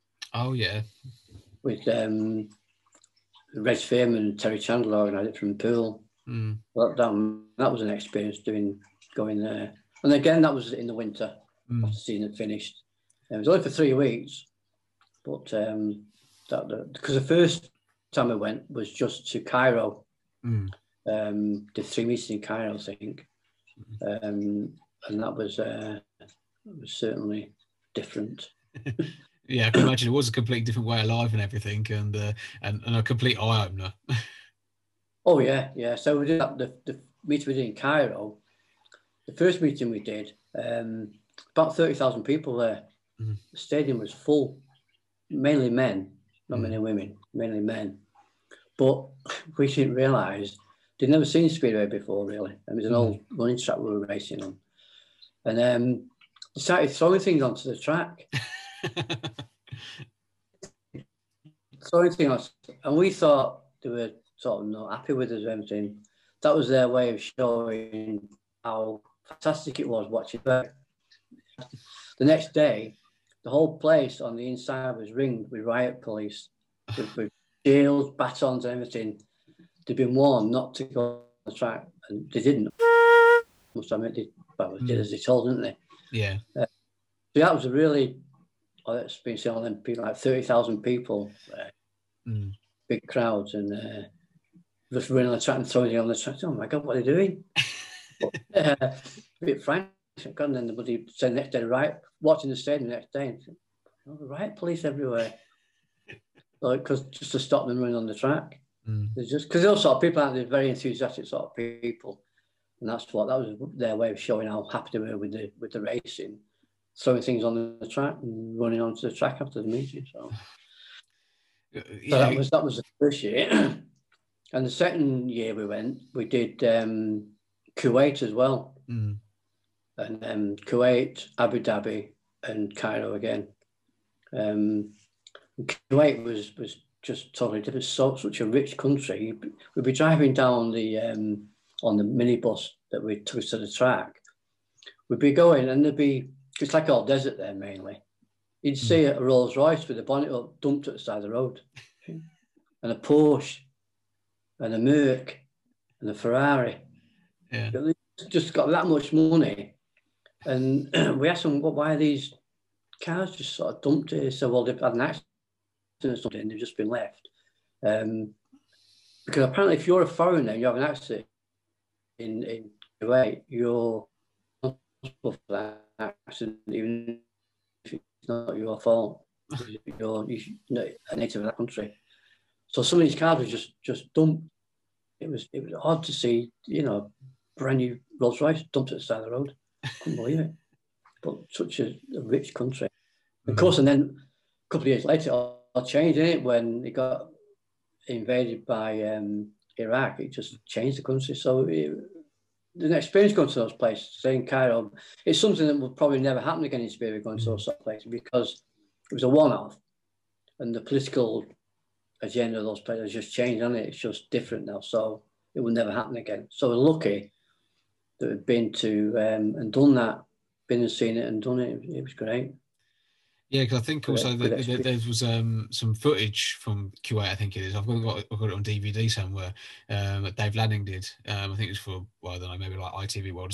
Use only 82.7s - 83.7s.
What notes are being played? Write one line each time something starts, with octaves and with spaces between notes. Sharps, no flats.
A#4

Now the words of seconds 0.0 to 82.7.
Oh yeah. with um, Reg Fearman and Terry Chandler organised it from Poole. Mm. That, that, was an experience doing going there. And again, that was in the winter Mm. after season had finished. It was only for three weeks, but um, that because the first time I went was just to Cairo. Mm. Um, did three meetings in Cairo, I think, um, and that was uh, was certainly different. Yeah, I can imagine it was a completely different way of life and everything, and uh, and, and a complete eye opener. Oh yeah, yeah. So we did that, the, the meeting we did in Cairo. The first meeting we did, um, about thirty thousand people there. Mhm. The stadium was full, mainly men, not Mhm. many women, mainly men. But we didn't realise they'd never seen Speedway before, really. It was an old running track we were racing on, and um, they started throwing things onto the track. throwing things, and we thought they were sort of not happy with us or everything. That was their way of showing how fantastic it was watching it. The next day, the whole place on the inside was ringed with riot police, with, with shields, batons, and everything. They'd been warned not to go on the track, and they didn't.